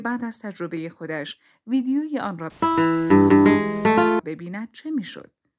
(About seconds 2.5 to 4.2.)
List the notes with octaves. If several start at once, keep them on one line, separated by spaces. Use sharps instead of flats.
E4
E3
G2
G2
G#3
A3
F4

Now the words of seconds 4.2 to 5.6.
ببیند چه می‌شد؟